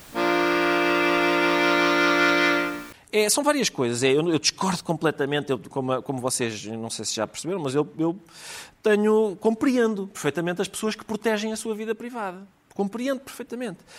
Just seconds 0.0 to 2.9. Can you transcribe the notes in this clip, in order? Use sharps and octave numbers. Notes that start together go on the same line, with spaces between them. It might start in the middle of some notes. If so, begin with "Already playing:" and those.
F3 A#3 D4